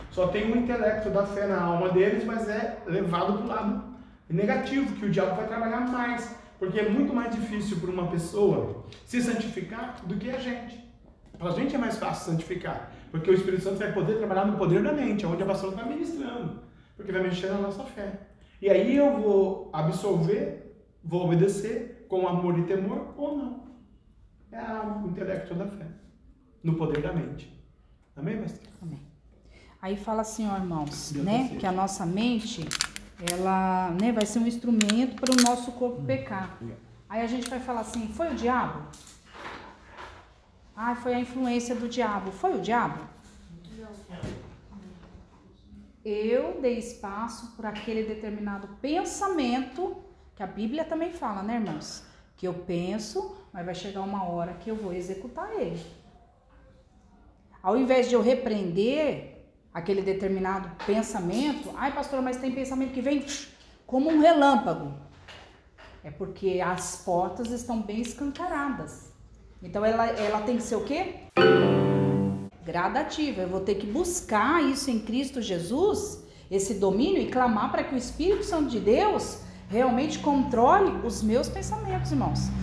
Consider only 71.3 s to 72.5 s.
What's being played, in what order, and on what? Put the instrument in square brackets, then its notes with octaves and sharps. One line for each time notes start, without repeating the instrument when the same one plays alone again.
[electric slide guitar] C#3 F3 G3 [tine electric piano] C4 F#6 [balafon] F4 F#4 A4
[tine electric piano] G2